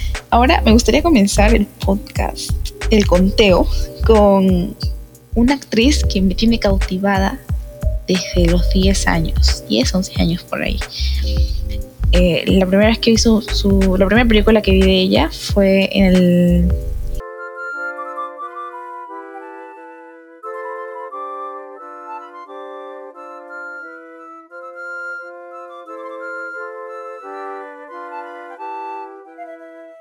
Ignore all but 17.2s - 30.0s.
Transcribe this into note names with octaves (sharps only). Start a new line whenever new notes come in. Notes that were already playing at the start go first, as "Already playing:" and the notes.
Already playing: F4 A4 C5
F6
F6
D4 F4 C5
D6
E6
D6
F4 B4 D6
C6
D6
B5
E4 G4 B4
G5
A5
E4 B4
F4 A4 C5 E6
C6
B5
C6
C6
B5
D4 G4 C5 D6
D4 F4 B4 E6
A5
B5
C6
D4 G4 C5 D6
D4 F4 C5 E6
F6
E4 B4
E6
F4 C5 F6
E6
F6
F4 C5
E6
D6
E4 A4 C5 E6
D6
C6
D6
F6
F4 A4 C5
E6
D4 G4 B4
D4 F4 B4 C6
A5
B5
G5
E4 G4 B4 A5
E4 B4 G5
F5
E5
E5